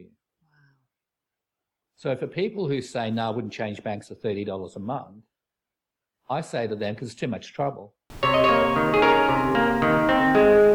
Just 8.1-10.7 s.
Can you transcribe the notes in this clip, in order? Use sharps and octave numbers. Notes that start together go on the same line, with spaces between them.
C3 C#5
D#5
C#5
A#3
D#3
G#4
C#4 A#4
C3
A#3
D#3
C4
G#3